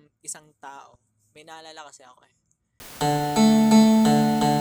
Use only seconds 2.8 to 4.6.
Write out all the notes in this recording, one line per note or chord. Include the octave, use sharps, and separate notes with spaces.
D3
A3
A3
D3
D3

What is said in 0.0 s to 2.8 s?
isang tao. May naalala kasi ako eh.